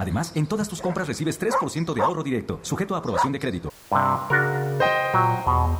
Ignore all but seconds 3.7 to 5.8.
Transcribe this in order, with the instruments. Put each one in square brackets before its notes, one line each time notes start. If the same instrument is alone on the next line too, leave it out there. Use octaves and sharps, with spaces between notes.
[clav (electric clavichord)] G2 C3
[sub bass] C#3 [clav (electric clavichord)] D4 F#4 A#4
[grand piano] C5 D#5 G5
[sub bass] A#2 [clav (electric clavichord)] F#3 F#4
[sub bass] E2 [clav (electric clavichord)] B2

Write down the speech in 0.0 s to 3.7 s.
Además, en todas tus compras recibes 3% de ahorro directo, sujeto a aprobación de crédito.